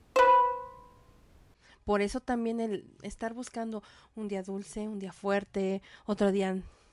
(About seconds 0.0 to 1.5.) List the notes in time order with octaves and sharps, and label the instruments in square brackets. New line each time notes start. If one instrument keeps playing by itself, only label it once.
[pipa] B4 C5